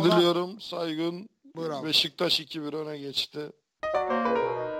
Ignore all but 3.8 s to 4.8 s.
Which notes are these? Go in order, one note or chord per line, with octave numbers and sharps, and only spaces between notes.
D#5
F#3 D5
A#3 C5
C#2 B4
A#4
B2
D#4